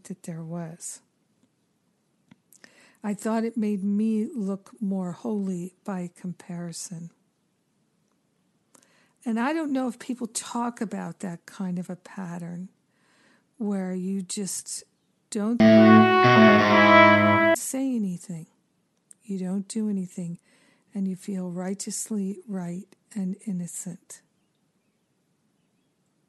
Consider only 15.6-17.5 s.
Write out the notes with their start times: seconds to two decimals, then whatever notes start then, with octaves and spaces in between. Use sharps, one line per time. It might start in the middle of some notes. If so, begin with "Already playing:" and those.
Already playing: A2
15.77 F#4
16.24 B2
16.36 A2
16.47 G#2
16.59 G#2
16.71 E4
17.18 E4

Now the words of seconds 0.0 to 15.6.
that there was. I thought it made me look more holy by comparison. And I don't know if people talk about that kind of a pattern where you just don't